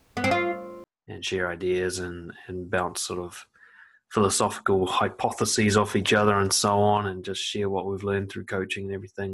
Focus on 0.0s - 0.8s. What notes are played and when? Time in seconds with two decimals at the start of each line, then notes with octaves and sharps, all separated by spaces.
0.17 B3
0.24 C4
0.31 F4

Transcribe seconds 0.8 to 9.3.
And share ideas and, and bounce sort of philosophical hypotheses off each other and so on and just share what we've learned through coaching and everything.